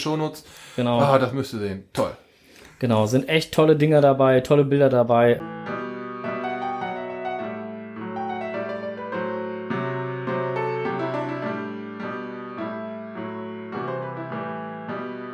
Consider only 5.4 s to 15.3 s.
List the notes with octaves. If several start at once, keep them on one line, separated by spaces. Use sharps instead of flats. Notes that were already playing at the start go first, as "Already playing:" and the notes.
Already playing: A2 E3
B2 G3
B2 G3 E5
F#5
G5
B2 F#3 F#5
E5
E5
F#5
A2 G3 E5
A2 F#3
G5
F#5
E5
A2 G3 D5
D5
D5
B4
A2 F#3 C5
C3 F#3
C3 F#3 C5
A4
C3 F#3 G4
E4
D4
E4
A2 G3 D4
B2 G3
A2 G3 E4
A2 F#3
C3 E3 G3 F#4
C5
B4
E4
A2 E3 G3
B2 G3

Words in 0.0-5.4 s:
Shownotes. Genau. Ah, das müsst ihr sehen. Toll. Genau, sind echt tolle Dinger dabei, tolle Bilder dabei.